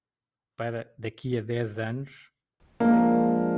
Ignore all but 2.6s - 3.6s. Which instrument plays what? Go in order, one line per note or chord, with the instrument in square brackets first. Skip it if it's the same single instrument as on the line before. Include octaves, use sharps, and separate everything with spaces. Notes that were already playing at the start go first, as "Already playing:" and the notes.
[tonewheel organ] F3 G#3 D4 [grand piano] A#3